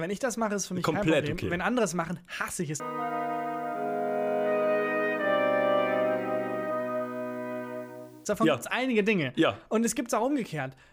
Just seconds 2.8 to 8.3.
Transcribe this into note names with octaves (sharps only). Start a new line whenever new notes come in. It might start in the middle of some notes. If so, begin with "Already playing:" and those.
Already playing: D#3 B3 D#4
F5
D#3 G#3 B3 D#4
D#5
B2 G3 C4 D#4 D5
D#5
B2 B3 D#4